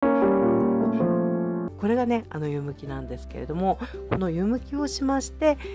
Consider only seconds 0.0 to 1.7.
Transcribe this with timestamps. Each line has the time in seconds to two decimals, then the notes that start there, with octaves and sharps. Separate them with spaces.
0.02 A#3 C#4
0.22 G3
0.41 A#2
0.61 A#2
0.80 A3
1.00 F3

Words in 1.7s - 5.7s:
これがねあの湯むきなんですけれどもこの湯むきをしまして、